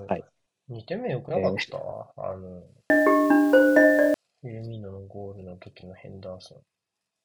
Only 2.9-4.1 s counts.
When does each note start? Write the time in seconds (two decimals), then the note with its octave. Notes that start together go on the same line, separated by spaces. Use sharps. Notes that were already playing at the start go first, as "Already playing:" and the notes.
Already playing: D4 D#5
3.07 G4
3.30 D4
3.53 C5
3.76 D4 D#5
3.99 D5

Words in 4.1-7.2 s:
フィルミーノのゴールの時のヘンダーソン。